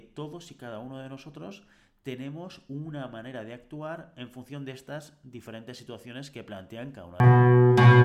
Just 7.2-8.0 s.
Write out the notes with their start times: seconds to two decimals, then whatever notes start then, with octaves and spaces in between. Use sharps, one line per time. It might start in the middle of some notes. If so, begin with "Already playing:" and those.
Already playing: B2
7.77 B2